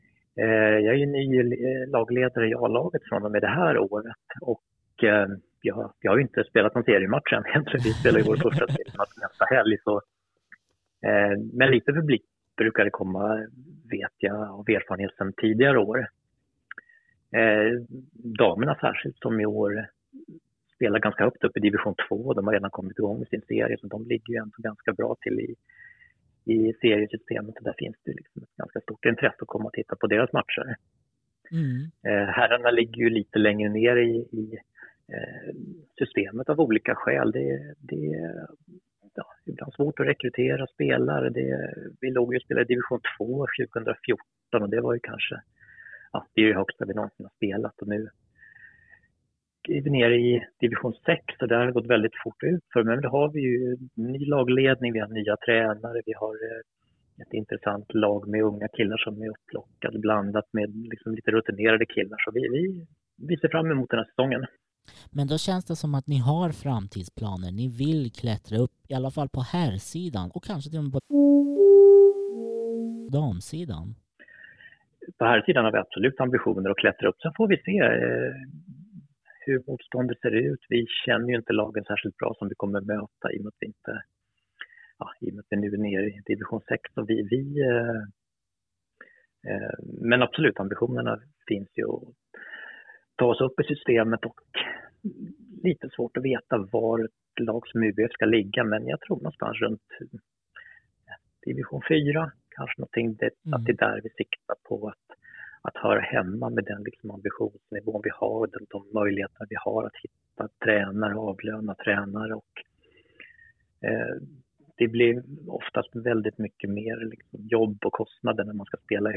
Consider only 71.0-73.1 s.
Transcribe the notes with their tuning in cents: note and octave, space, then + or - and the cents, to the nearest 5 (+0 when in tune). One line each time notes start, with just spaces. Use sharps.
C#4 +45
G4 +25
A#3 -35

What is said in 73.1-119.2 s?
damsidan på här sidan har vi absolut ambitioner att klättra upp. Sen får vi se eh, hur motståndet ser ut. Vi känner ju inte lagen särskilt bra som vi kommer möta i och med att vi inte ja, i och med att vi nu är nere i division 6. Och vi, vi eh, eh, men absolut, ambitionerna finns ju Och, ta oss upp i systemet och lite svårt att veta var ett lag som UBF ska ligga, men jag tror någonstans runt division 4, kanske någonting, det, mm. att det är där vi siktar på att, att höra hemma med den liksom ambitionsnivån vi har, den, de möjligheter vi har att hitta tränare, avlöna tränare och eh, det blir oftast väldigt mycket mer liksom jobb och kostnader när man ska spela i